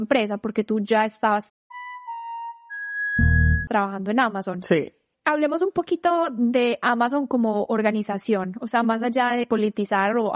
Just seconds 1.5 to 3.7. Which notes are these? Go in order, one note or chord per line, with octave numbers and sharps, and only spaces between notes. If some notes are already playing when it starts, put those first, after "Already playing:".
B5
A#5
G#6
D#1 A#3